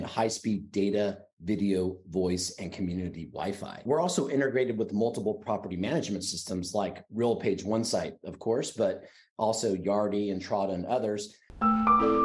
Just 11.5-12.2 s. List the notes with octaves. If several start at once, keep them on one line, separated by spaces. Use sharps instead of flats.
A3 E6
D6
C4 E4 A4 D5